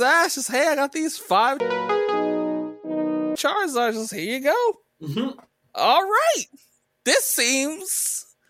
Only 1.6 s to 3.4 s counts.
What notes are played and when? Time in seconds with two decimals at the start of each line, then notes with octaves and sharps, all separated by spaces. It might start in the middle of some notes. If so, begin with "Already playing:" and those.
Already playing: A#2 F#3 A#3 A#4 B4
1.70 B4
1.89 G#4
2.09 B2 F#3 B3 D#4 G#4
2.84 D#3 F#3 B3 D#4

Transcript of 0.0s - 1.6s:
asked. Just hey, I got these five